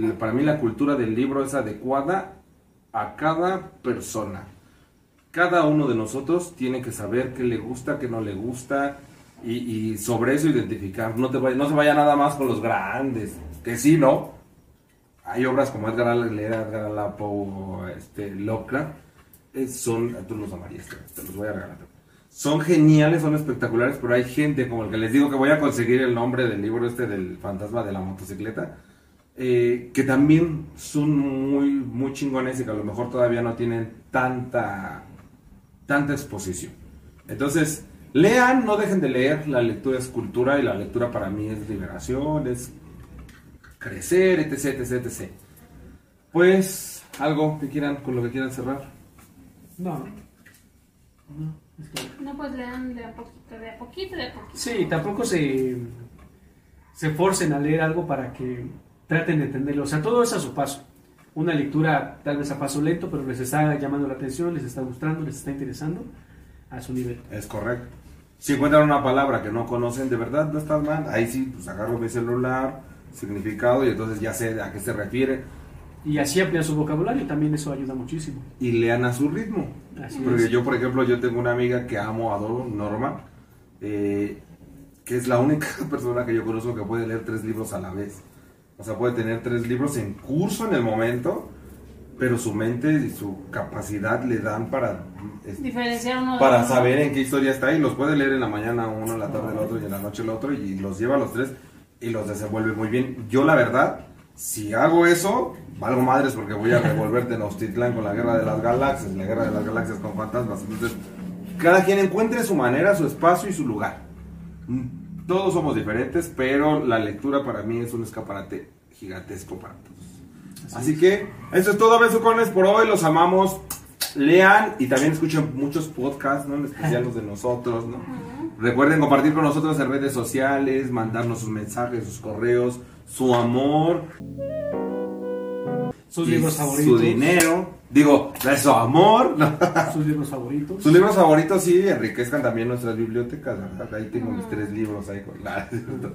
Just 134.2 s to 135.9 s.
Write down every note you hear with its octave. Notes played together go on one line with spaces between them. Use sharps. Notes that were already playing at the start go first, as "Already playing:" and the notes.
Already playing: E2 C3 F3 A3 C#4
C#5
D#5
D5
G3 C4 D#4 F#4 A#4
B4
B4
C#3 E3 G3 B3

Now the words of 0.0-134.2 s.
para mí la cultura del libro es adecuada a cada persona. Cada uno de nosotros tiene que saber qué le gusta, qué no le gusta y, y sobre eso identificar. No, te vaya- no se vaya nada más con los grandes, que sí, ¿no? Hay obras como Edgar Allan Poe este, Lovecraft. eh, son, tú los amarías, te los voy a regalar. Son geniales, son espectaculares, pero hay gente como el que les digo que voy a conseguir el nombre del libro este del fantasma de la motocicleta, eh, que también son muy, muy chingones y que a lo mejor todavía no tienen tanta, tanta exposición. Entonces, lean, no dejen de leer, la lectura es cultura y la lectura para mí es liberación, es crecer, etc, etc, etc. Pues, algo que quieran, con lo que quieran cerrar. No. No, es que- No, pues lean de a poquito, de a poquito, de a poquito. Sí, tampoco se, se forcen a leer algo para que traten de entenderlo. O sea, todo es a su paso. Una lectura tal vez a paso lento, pero les está llamando la atención, les está gustando, les está interesando a su nivel. Es correcto. Si encuentran una palabra que no conocen, de verdad no estás mal. Ahí sí, pues agarro mi celular, significado, y entonces ya sé a qué se refiere. Y así ampliar su vocabulario, también eso ayuda muchísimo. Y lean a su ritmo. Así Porque es. yo, por ejemplo, yo tengo una amiga que amo, adoro, Norma, eh, que es la única persona que yo conozco que puede leer tres libros a la vez. O sea, puede tener tres libros en curso en el momento, pero su mente y su capacidad le dan para, es- Diferenciar uno de para saber en qué historia está y los puede leer en la mañana uno, en la tarde el otro y en la noche el otro y los lleva a los tres y los desenvuelve muy bien. Yo la verdad, si hago eso, valgo madres porque voy a revolverte en Tenochtitlán con la guerra de las galaxias, la guerra de las galaxias con fantasmas. Entonces, cada quien encuentre su manera, su espacio y su lugar. Todos somos diferentes, pero la lectura para mí es un escaparate gigantesco para todos. Así que eso es todo, besucones, por hoy. Los amamos. Lean y también escuchen muchos podcasts, ¿no? En especial los de nosotros, ¿no? Recuerden compartir con nosotros en redes sociales, mandarnos sus mensajes, sus correos, su amor,